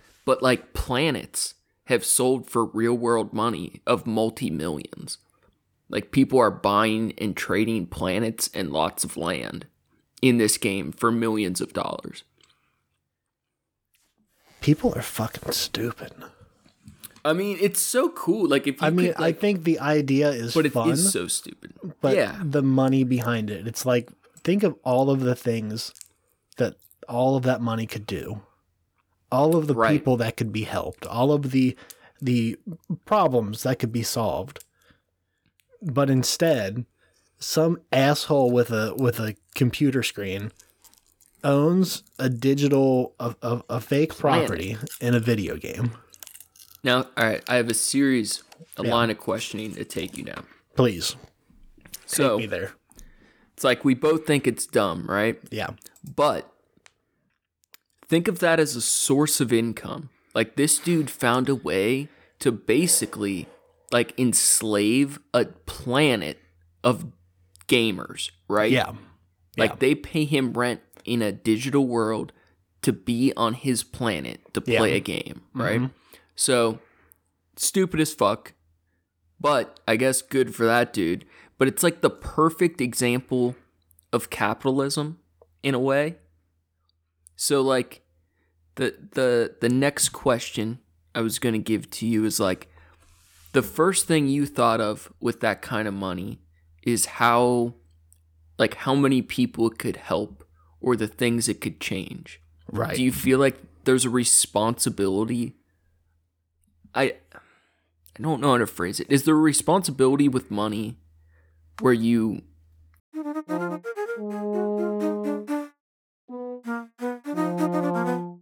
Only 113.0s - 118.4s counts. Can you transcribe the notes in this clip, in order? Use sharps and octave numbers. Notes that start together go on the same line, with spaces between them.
D#4
D4
D#4
F3 D#4
F4
D#4
A#4
G#4
A#4
G#3
G#4
F#4
F4
D#4
D4
D4
B3
A#3
B3
D4
F3 D#4
D#4
D#4
D4
A#3
B3